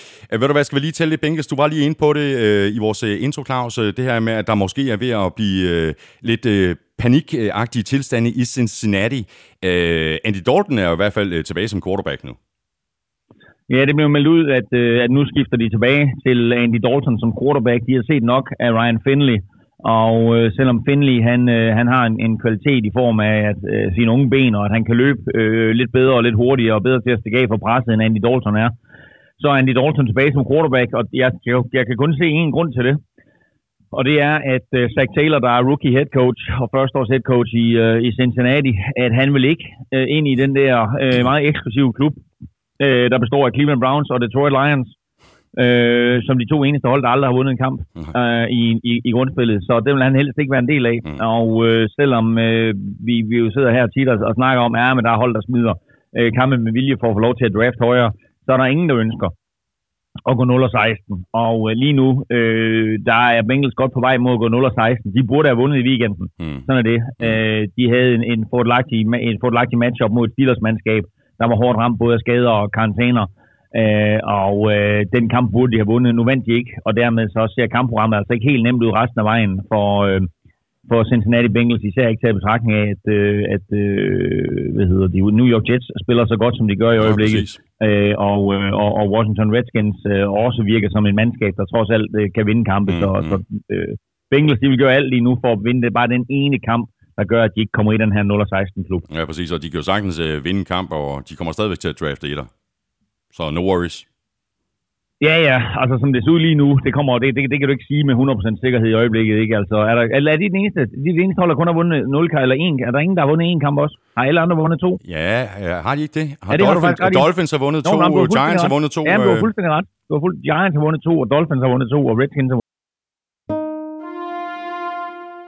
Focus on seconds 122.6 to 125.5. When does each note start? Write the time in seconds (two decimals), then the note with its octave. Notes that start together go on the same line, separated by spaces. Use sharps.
123.49 D#4
124.02 F4